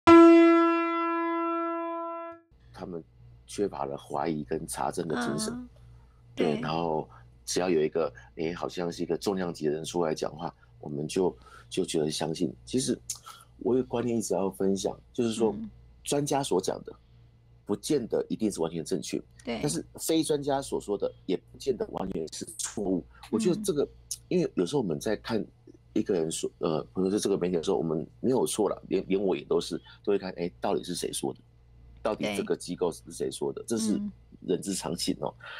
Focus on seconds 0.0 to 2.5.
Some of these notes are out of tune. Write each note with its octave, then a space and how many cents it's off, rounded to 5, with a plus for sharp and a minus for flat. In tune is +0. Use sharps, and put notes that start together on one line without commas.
E4 +25